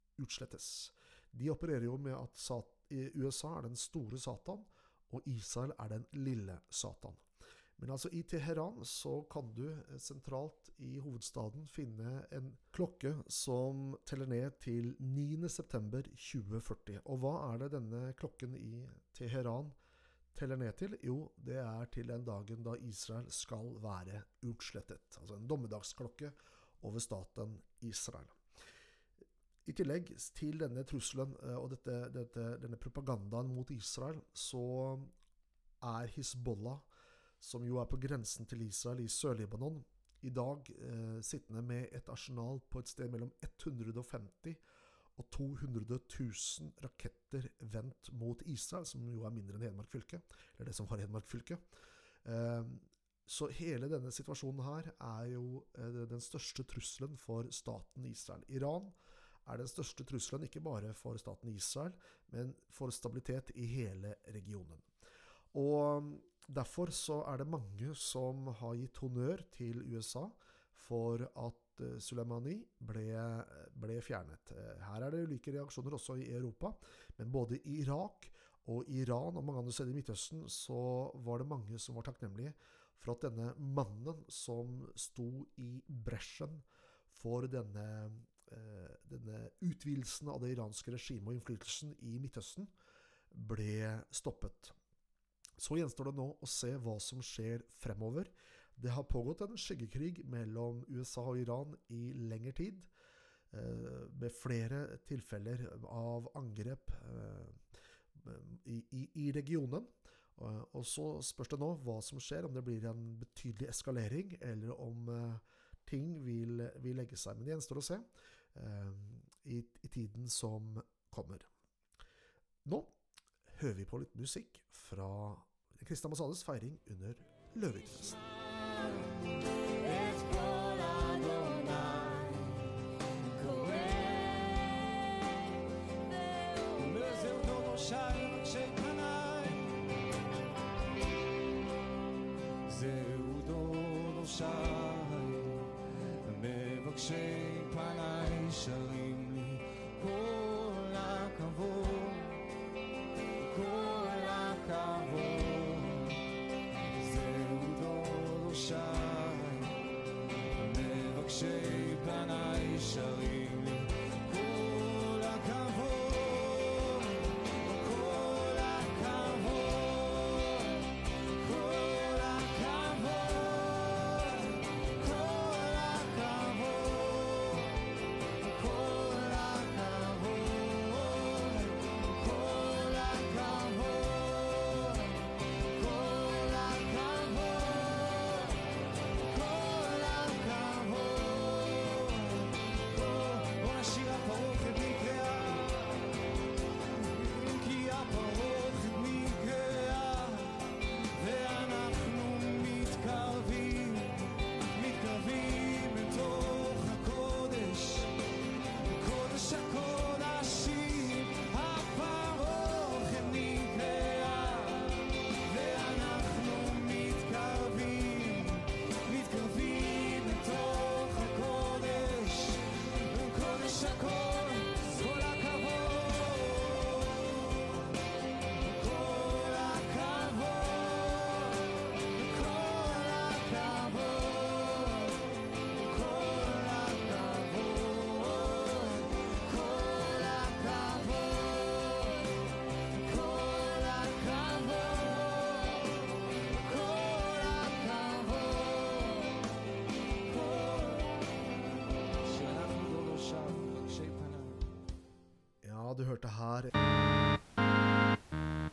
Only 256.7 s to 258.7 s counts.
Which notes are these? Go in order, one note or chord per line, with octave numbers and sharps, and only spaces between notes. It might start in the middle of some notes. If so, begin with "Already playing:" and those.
D2 G#2 D5 A#5
G#2 A#3 C4 F5
D#2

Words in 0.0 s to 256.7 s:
utslettes. De opererer jo med at USA er den store Satan, og Israel er den lille Satan. Men altså i Teheran så kan du eh, sentralt i hovedstaden finne en klokke som teller ned til 9.9.2040. Og hva er det denne klokken i Teheran teller ned til? Jo, det er til den dagen da Israel skal være utslettet. Altså en dommedagsklokke over staten Israel. I tillegg til denne trusselen eh, og dette, dette, denne propagandaen mot Israel, så er Hizbollah, som jo er på grensen til Israel i Sør-Libanon, i dag eh, sittende med et arsenal på et sted mellom 150 og 200 000 raketter vendt mot Israel, som jo er mindre enn Hedmark fylke, eller det som var Hedmark fylke. Eh, så hele denne situasjonen her er jo eh, den største trusselen for staten Israel. Iran er den største trusselen ikke bare for staten Israel, men for stabilitet i hele regionen. Og Derfor så er det mange som har gitt honnør til USA for at eh, Soleimani ble, ble, fjernet. Her er det ulike reaksjoner også i Europa, men både i Irak og Iran og mange andre steder i Midtøsten så var det mange som var takknemlige for at denne mannen som sto i bresjen for denne Eh, denne utvidelsen av det iranske regimet og innflytelsen i Midtøsten ble stoppet. Så gjenstår det nå å se hva som skjer fremover. Det har pågått en skyggekrig mellom USA og Iran i lengre tid, eh, med flere tilfeller av angrep i, i, regionen. Og så spørs det nå hva som skjer, om det blir en betydelig eskalering, eller om ting vil, vil legge seg. Men det gjenstår å se. Eh, i, i tiden som kommer. Nå hører vi på litt musikk fra Kristian Masades feiring under Bye. Løvhyttefesten.